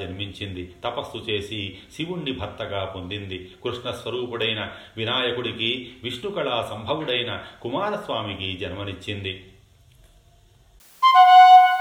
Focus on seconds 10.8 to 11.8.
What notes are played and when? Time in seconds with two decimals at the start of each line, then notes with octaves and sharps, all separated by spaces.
11.03 C6
11.14 F#5
11.26 F#5